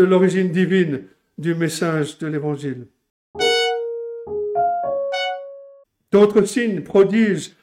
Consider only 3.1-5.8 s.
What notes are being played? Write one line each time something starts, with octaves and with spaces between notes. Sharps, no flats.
G#4
A#4 F#5
G#4
F5
C#5
F#5